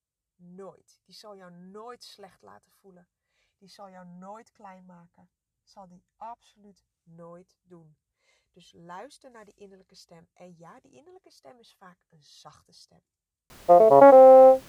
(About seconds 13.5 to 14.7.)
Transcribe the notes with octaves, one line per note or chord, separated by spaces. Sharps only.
F3
A3
C#3
C#4
C4